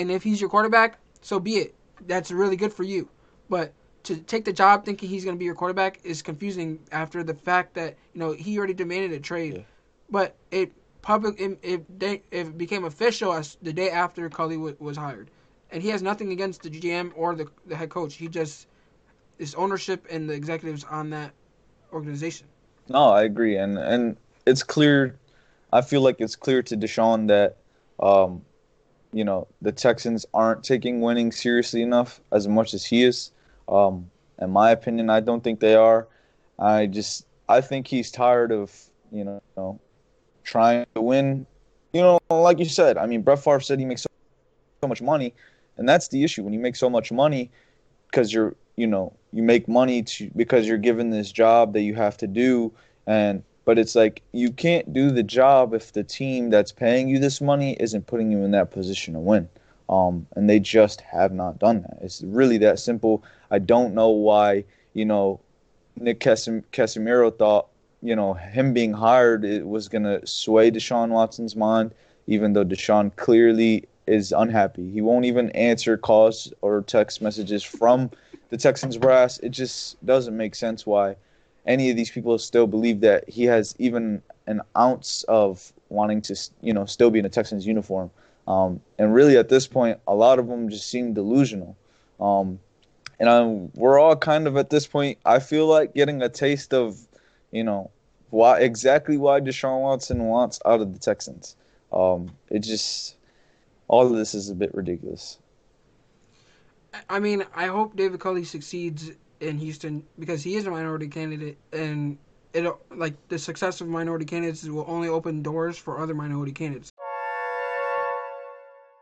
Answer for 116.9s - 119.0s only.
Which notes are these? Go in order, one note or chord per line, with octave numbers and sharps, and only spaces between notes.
B4 C#5 F5 A5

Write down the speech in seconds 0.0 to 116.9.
And if he's your quarterback, so be it. That's really good for you. But to take the job thinking he's going to be your quarterback is confusing after the fact that you know he already demanded a trade. Yeah. But it public it, it, it became official as the day after Culley w- was hired, and he has nothing against the GM or the the head coach. He just his ownership and the executives on that organization. No, I agree, and and it's clear. I feel like it's clear to Deshaun that, um, you know, the Texans aren't taking winning seriously enough as much as he is. Um, in my opinion, I don't think they are. I just I think he's tired of you know trying to win. You know, like you said, I mean, Brett Favre said he makes so, so much money, and that's the issue when you make so much money because you're you know you make money to because you're given this job that you have to do and but it's like you can't do the job if the team that's paying you this money isn't putting you in that position to win. Um, and they just have not done that. It's really that simple. I don't know why you know nick Casim- casimiro thought you know him being hired it was going to sway deshaun watson's mind even though deshaun clearly is unhappy. He won't even answer calls or text messages from the Texans brass. It just doesn't make sense why any of these people still believe that he has even an ounce of wanting to, you know, still be in a Texans uniform. Um, and really, at this point, a lot of them just seem delusional. Um, and I'm, we're all kind of at this point. I feel like getting a taste of, you know, why exactly why Deshaun Watson wants out of the Texans. Um, it just all of this is a bit ridiculous. I mean, I hope David Culley succeeds in Houston because he is a minority candidate, and it like the success of minority candidates will only open doors for other minority candidates.